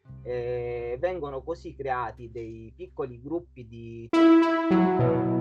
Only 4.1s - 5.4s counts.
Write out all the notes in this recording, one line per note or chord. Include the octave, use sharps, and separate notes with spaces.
E4
E4
F#3
B2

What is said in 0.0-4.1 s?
E vengono così creati dei piccoli gruppi di